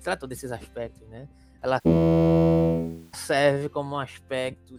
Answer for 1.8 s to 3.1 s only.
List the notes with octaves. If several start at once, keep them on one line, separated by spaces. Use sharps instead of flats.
E2